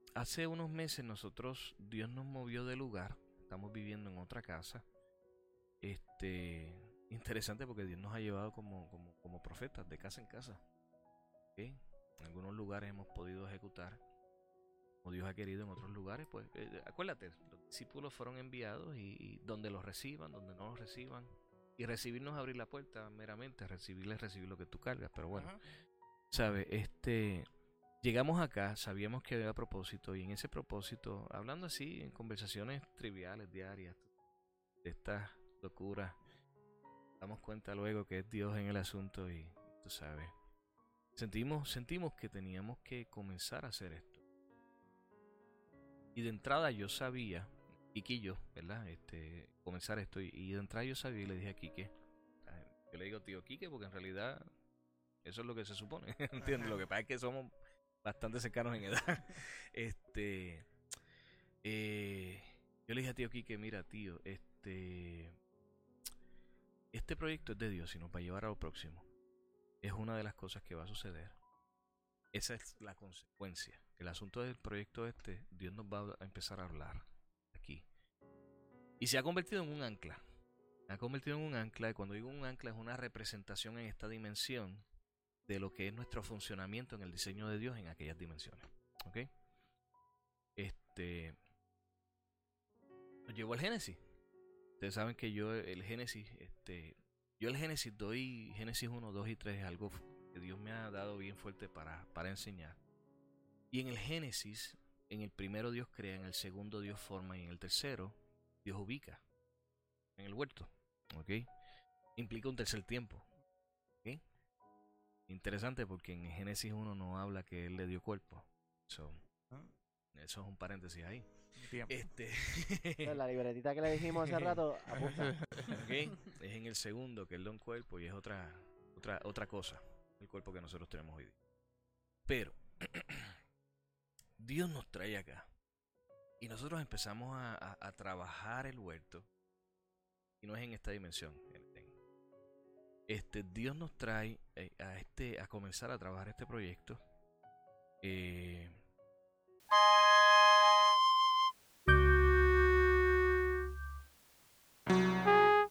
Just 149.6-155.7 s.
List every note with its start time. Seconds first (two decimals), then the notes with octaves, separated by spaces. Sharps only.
149.71 D#5 G#5 C6
151.88 C#2 F#4 D6 G6
154.86 C2 F#3
155.27 G#4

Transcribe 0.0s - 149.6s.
hace unos meses nosotros, Dios nos movió de lugar, estamos viviendo en otra casa. Este, interesante porque Dios nos ha llevado como, como, como profetas de casa en casa. En algunos lugares hemos podido ejecutar como Dios ha querido, en otros lugares, pues eh, acuérdate, los discípulos fueron enviados y, y donde los reciban, donde no los reciban. Y recibirnos abrir la puerta meramente, recibirles recibir lo que tú cargas, pero bueno. Ajá. ¿Sabe? Este. Llegamos acá, sabíamos que había propósito, y en ese propósito, hablando así, en conversaciones triviales, diarias, de estas locuras, damos cuenta luego que es Dios en el asunto, y tú sabes. Sentimos, sentimos que teníamos que comenzar a hacer esto. Y de entrada yo sabía, Kiki yo, ¿verdad? Este, comenzar esto, y, de entrada yo sabía y le dije a a- yo le digo tío Kike porque en realidad eso es lo que se supone, ¿entiendes? Lo que pasa es que somos bastante cercanos en edad. Este, eh, yo le dije a tío Kike, mira tío, este, este proyecto es de Dios y nos va a llevar a lo próximo. Es una de las cosas que va a suceder. Esa es la consecuencia. El asunto del proyecto este, Dios nos va a empezar a hablar aquí. Y se ha convertido en un ancla. Se ha convertido en un ancla. Y cuando digo un ancla es una representación en esta dimensión de lo que es nuestro funcionamiento en el diseño de Dios en aquellas dimensiones. ¿Ok? Este. Nos llevó al Génesis. Ustedes saben que yo el Génesis, este. Yo el Génesis doy Génesis 1, 2 y 3 es algo que Dios me ha dado bien fuerte para, para enseñar. Y en el Génesis, en el primero Dios crea, en el segundo Dios forma y en el tercero Dios ubica. En el huerto. ¿Ok? Implica un tercer tiempo. ¿Ok? Interesante porque en Génesis 1 no habla que Él le dio cuerpo. So, Ah. eso es un paréntesis ahí. Tiempo. Este. la libretita que le dijimos hace rato apunta. ¿ok? Es en el segundo que Él da un cuerpo y es otra, otra, otra cosa. El cuerpo que nosotros tenemos hoy día. Pero Dios nos trae acá. Y nosotros empezamos a, trabajar el huerto. Y no es en esta dimensión. en- en- Este, Dios nos trae eh, a, este, a comenzar a trabajar este proyecto. Eh,